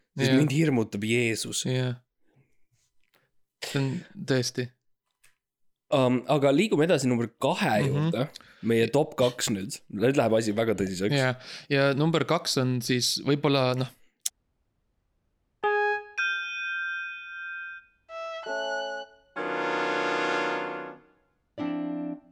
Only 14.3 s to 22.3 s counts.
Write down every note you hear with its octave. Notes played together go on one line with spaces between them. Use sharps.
G#4 G#5
F6 G6 D#7
E5
A3 C#4 F#6
D#3 F#3 B3 C#4 D4 F4
F3 C4 D4 E4 D5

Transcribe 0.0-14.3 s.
siis Jah. mind hirmutab Jeesus jah. see on tõesti, um,. aga liigume edasi number kahe Mhm. juurde, meie top kaks nüüd, nüüd läheb asi väga tõsiseks. ja, ja number kaks on siis võib-olla noh,